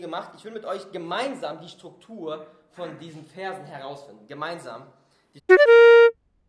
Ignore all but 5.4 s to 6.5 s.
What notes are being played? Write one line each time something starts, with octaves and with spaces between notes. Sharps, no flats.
F#4
D5
A#4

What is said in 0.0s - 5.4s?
gemacht, ich will mit euch gemeinsam die Struktur von diesen Versen herausfinden. Gemeinsam die